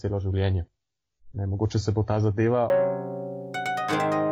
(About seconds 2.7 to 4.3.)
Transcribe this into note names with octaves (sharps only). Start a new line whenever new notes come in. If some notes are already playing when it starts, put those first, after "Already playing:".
Already playing: C3 F#3 C#4
F#5
F#5
D#5
G#2 D#3 G#3 C4 F#5
E5
D#5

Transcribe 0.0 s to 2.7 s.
celo življenje. Ne, mogoče se bo ta zadeva